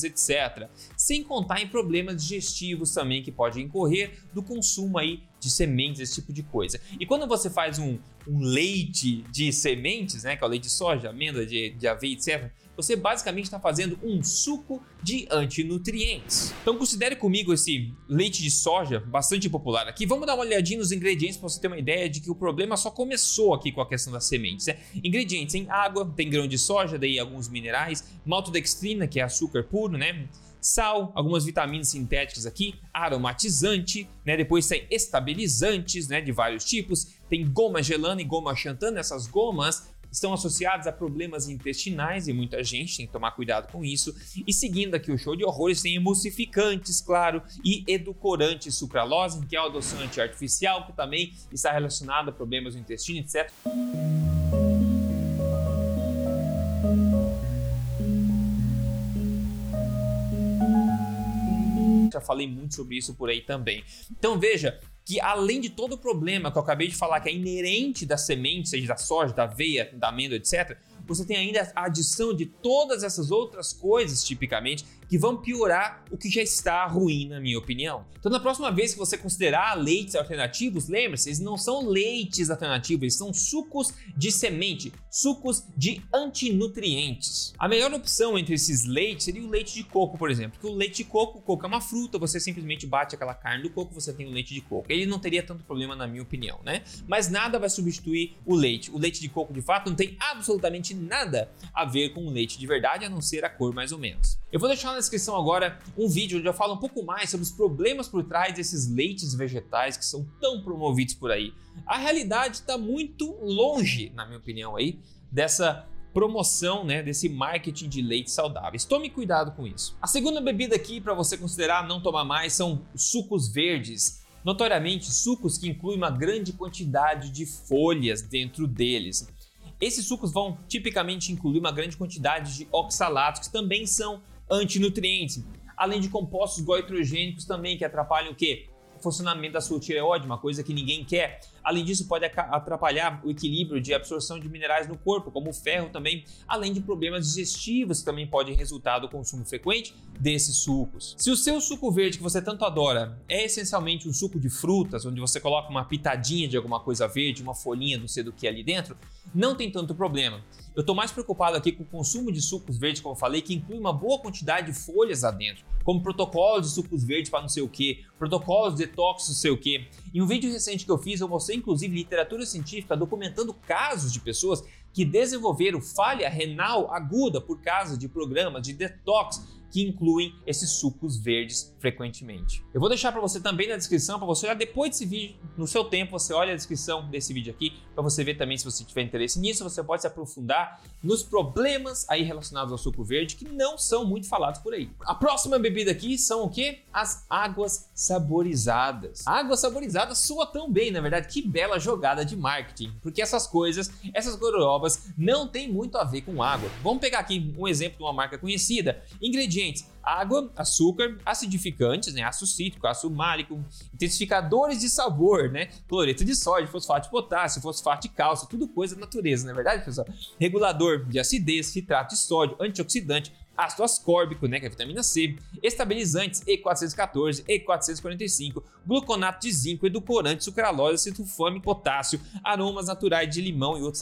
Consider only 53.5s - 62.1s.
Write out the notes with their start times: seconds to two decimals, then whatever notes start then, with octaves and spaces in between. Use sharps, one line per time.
53.66 B3 D#5
53.94 D#3
54.23 E2
54.52 G#3 C#5
54.81 B3
55.10 D#3
55.39 E2 C#5
55.53 D#5
55.66 G#3 C#5
55.97 B3
56.26 D#3 E5
56.55 E2
56.83 G#3 D#5
57.13 B1 C#5
57.42 B2
57.71 B1
58.00 G#3
58.30 B1
58.58 B2
58.87 B1
59.16 G#3
59.44 B1
59.73 B2 D#5
60.03 B1
60.32 G#3
60.60 A3 F#5
60.74 G#5
60.88 G#2 F#5
61.19 G#1
61.47 F#3
61.76 A3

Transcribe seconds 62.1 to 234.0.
Já falei muito sobre isso por aí também. Então veja, que além de todo o problema que eu acabei de falar, que é inerente da semente, seja da soja, da aveia, da amêndoa, etc., você tem ainda a adição de todas essas outras coisas, tipicamente, que vão piorar o que já está ruim, na minha opinião. Então, na próxima vez que você considerar leites alternativos, lembre-se, eles não são leites alternativos, eles são sucos de semente, sucos de antinutrientes. A melhor opção entre esses leites seria o leite de coco, por exemplo, porque o leite de coco, coco é uma fruta, você simplesmente bate aquela carne do coco, você tem o leite de coco. Ele não teria tanto problema, na minha opinião, né? Mas nada vai substituir o leite. O leite de coco, de fato, não tem absolutamente nada a ver com o leite de verdade, a não ser a cor mais ou menos. Eu vou deixar descrição agora um vídeo onde eu falo um pouco mais sobre os problemas por trás desses leites vegetais que são tão promovidos por aí. A realidade está muito longe, na minha opinião, aí, dessa promoção, né, desse marketing de leites saudáveis. Tome cuidado com isso. A segunda bebida aqui para você considerar não tomar mais são sucos verdes. Notoriamente, sucos que incluem uma grande quantidade de folhas dentro deles. Esses sucos vão tipicamente incluir uma grande quantidade de oxalatos, que também são antinutrientes, além de compostos goitrogênicos também que atrapalham o quê? o funcionamento da sua tireoide, uma coisa que ninguém quer. Além disso, pode atrapalhar o equilíbrio de absorção de minerais no corpo, como o ferro também, além de problemas digestivos que também podem resultar do consumo frequente desses sucos. Se o seu suco verde que você tanto adora é essencialmente um suco de frutas, onde você coloca uma pitadinha de alguma coisa verde, uma folhinha, não sei do que ali dentro, não tem tanto problema. Eu estou mais preocupado aqui com o consumo de sucos verdes, como eu falei, que inclui uma boa quantidade de folhas dentro, como protocolos de sucos verdes para não sei o que, protocolos de detox não sei o que. Em um vídeo recente que eu fiz, eu mostrei inclusive literatura científica documentando casos de pessoas que desenvolveram falha renal aguda por causa de programas de detox que incluem esses sucos verdes frequentemente. Eu vou deixar para você também na descrição, para você olhar depois desse vídeo, no seu tempo, você olha a descrição desse vídeo aqui, para você ver também se você tiver interesse nisso, você pode se aprofundar nos problemas aí relacionados ao suco verde que não são muito falados por aí. A próxima bebida aqui são o que? As águas saborizadas. Águas saborizadas soa tão bem, na verdade, que bela jogada de marketing, porque essas coisas, essas gororobas não tem muito a ver com água. Vamos pegar aqui um exemplo de uma marca conhecida. Ingredientes ingredientes: água, açúcar, acidificantes, né, ácido cítrico, ácido málico, intensificadores de sabor, né, cloreto de sódio, fosfato de potássio, fosfato de cálcio, tudo coisa da natureza, não é verdade, pessoal? Regulador de acidez, citrato de sódio, antioxidante, ácido ascórbico, né, que é vitamina C, estabilizantes E414, E445, gluconato de zinco, edulcorante, sucralose, citofame, potássio, aromas naturais de limão e outros